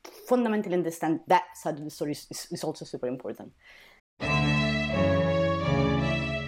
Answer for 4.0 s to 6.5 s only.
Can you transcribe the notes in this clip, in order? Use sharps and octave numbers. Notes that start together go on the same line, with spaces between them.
D2 D3 E5
F#2 C#3 E3 C#5
C#5
D2 C#3 E3 D5
E5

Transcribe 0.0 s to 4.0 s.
fundamentally understand that side of the story is, is also super important.